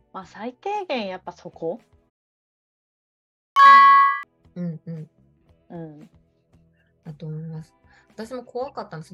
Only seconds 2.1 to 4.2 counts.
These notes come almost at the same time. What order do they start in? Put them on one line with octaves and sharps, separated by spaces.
C#6 G#6 D6 B6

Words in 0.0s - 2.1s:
まあ最低限やっぱそこ。